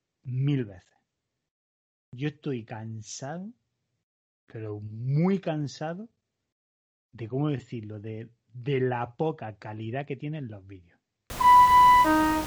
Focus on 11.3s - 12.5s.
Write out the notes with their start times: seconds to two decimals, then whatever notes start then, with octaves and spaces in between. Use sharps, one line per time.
11.41 B5
12.05 D#4